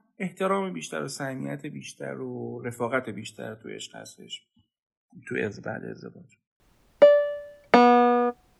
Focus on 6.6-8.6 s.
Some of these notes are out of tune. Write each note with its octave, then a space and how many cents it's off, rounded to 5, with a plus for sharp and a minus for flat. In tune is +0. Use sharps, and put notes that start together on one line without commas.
D5 -15
B3 -30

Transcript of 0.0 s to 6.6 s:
احترام بیشتر و صمیمیت بیشتر و رفاقت بیشتر تو عشق هستش تو از بعد ازدواج.